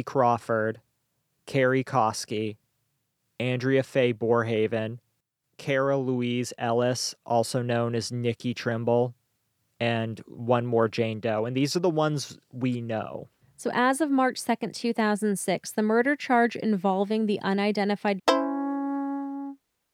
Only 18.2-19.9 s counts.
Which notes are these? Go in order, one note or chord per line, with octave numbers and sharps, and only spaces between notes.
C#4 E4 C5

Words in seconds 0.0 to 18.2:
Crawford, Carrie Koski, Andrea Faye Borhaven, Kara Louise Ellis, also known as Nikki Trimble, and one more Jane Doe. And these are the ones we know. So, as of March 2nd, 2006, the murder charge involving the unidentified